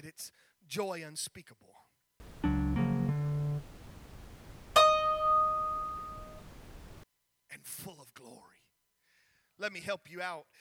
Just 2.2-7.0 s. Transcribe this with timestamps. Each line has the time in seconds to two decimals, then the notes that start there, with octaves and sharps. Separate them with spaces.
2.44 C#2 F#2 F#3 D4
2.76 C#3 F3 F#3 A#3
3.09 D3
4.76 D#5 D#6